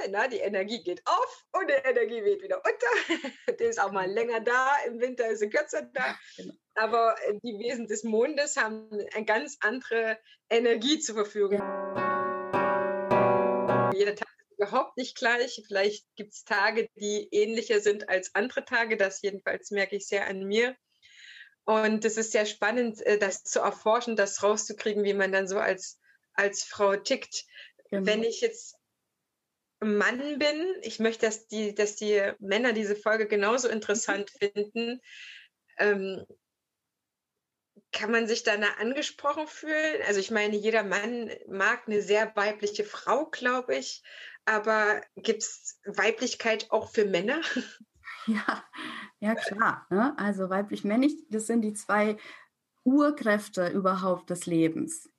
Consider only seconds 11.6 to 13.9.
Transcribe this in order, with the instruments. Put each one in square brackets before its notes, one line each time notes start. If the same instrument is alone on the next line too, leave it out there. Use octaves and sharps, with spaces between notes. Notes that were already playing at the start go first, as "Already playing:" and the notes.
Already playing: [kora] G3 C#4 F#4
G3 C#4 F#4
G3 C#4 F#4
B2 G3 C#4
B2 G3 C#4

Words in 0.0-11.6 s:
Na, die Energie geht auf und die Energie weht wieder unter. die ist auch mal länger da, im Winter ist sie kürzer da. Genau. Aber die Wesen des Mondes haben eine ganz andere Energie zur Verfügung.